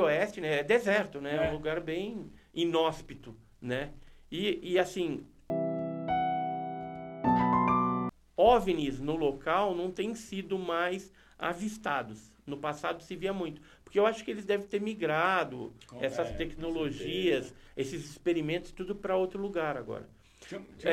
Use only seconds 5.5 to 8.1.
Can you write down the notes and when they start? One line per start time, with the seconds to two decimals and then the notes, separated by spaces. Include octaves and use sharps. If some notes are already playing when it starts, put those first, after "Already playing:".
Already playing: C3 E3 G3 E5
6.08 F#5
7.24 B2 F#3 A5
7.39 B5
7.53 C6
7.68 D6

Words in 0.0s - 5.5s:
oeste, né? É deserto, né? É, É. um lugar bem inóspito, né? E, e assim,